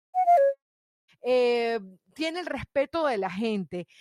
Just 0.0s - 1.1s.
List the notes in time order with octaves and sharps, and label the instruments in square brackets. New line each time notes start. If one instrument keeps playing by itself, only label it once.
[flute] F#5
F5
C#5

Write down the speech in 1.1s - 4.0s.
Eh, tiene el respeto de la gente.